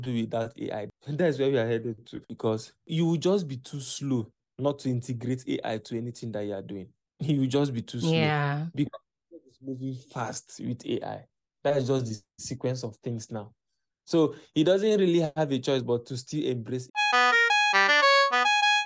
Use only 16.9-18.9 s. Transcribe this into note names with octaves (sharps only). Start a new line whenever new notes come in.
G#5
B3
A#4
G#5
G3
D4
C#5
B3
G#5
G#5